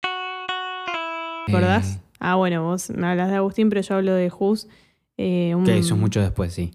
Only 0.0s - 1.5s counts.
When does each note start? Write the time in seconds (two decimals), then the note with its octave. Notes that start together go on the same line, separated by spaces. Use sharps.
0.04 F#4
0.49 F#4
0.88 F4
0.94 E4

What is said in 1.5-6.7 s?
acordás? Ah, bueno, vos me hablas de Agustín, pero yo hablo de Hus. Eh, un- que eso es mucho después, sí.